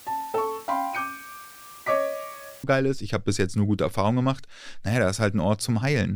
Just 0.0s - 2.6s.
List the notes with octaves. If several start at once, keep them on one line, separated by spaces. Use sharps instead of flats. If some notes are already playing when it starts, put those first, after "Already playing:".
A5
A4 C#6
F5 G5 B5 C6
D6 G6 C#7 D#7
C#5 D#5 D6 B6